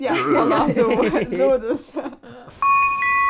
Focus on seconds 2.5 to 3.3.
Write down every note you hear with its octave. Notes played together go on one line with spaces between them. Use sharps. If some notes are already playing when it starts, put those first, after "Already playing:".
C#6
D#7
B6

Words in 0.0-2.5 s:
Ja, voilà, zo, zo dus.